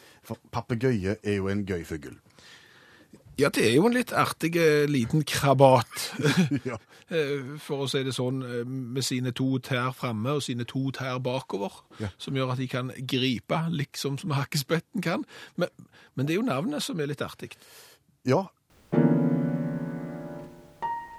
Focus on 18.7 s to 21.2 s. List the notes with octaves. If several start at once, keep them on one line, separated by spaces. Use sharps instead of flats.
D3 E3 F3 A#3 B3 C#4
A#5